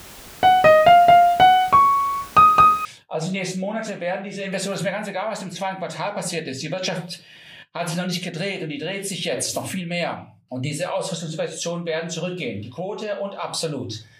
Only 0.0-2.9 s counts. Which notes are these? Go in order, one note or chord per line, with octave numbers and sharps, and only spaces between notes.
F#5
D#5
F5
F5
F#5
C#6
D#6
D#6